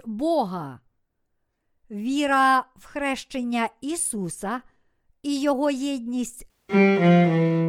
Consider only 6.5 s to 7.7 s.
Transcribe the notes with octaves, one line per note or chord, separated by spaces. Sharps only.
G3
F3
E3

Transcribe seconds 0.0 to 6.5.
Бога. Віра в хрещення Ісуса і Його єдність